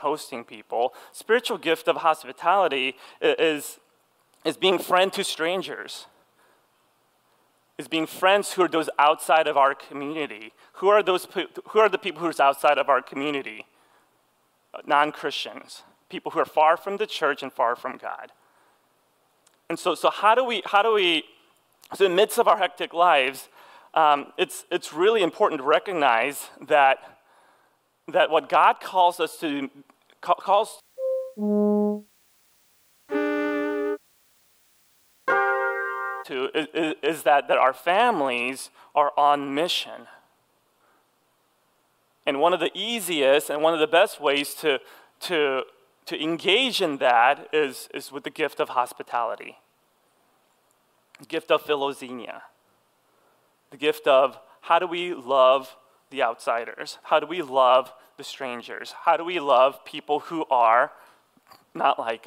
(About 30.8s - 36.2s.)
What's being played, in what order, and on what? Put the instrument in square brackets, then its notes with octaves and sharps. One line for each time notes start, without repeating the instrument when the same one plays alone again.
[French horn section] C5
G#3
[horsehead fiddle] D4 [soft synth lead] G#4
[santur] G4 A#4 C5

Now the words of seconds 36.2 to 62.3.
to is, is that, that our families are on mission. And one of the easiest and one of the best ways to, to, to engage in that is, is with the gift of hospitality gift of philoxenia, the gift of how do we love the outsiders? How do we love the strangers? How do we love people who are not like